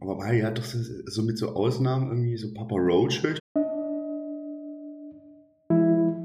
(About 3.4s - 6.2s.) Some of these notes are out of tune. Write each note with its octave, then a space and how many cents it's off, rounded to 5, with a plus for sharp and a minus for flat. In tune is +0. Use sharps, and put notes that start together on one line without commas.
D4 +0 D#5 +30
F3 -40 G#3 +0 E4 +0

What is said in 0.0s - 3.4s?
Aber weil ja doch so, so mit so Ausnahmen irgendwie so Papa Roach höre ich